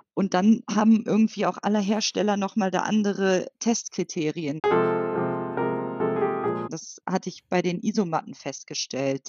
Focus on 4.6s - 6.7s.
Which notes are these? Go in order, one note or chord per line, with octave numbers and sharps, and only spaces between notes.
G#4
C3 F3 G#3 A4
C3 F3 G#3
C3 F3 G#3 A#4
C3 F3 G#3 A4
G#4
G4
A#2 F3 G#3 G#4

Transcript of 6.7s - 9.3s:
Das hatte ich bei den Isomatten festgestellt.